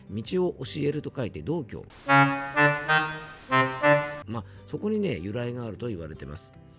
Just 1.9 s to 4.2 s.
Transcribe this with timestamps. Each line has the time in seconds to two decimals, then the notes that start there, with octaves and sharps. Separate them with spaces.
2.08 C#3 C#4
2.56 D3 D4
2.87 D#3 D#4
3.51 C3 C4
3.82 D3 D4